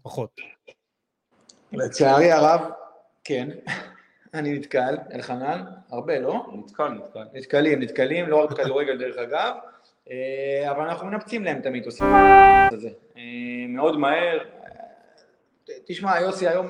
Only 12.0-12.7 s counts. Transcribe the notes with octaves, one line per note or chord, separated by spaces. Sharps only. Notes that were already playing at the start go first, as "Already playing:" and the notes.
Already playing: C3 G3 D4
G4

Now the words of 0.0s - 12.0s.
פחות? לצערי הרב, כן, אני נתקל, אלחנן, הרבה, לא? נתקל, נתקל. נתקלים, נתקלים, לא רק בכדורגל דרך אגב, אה, אבל אנחנו מנפצים להם את המיתוס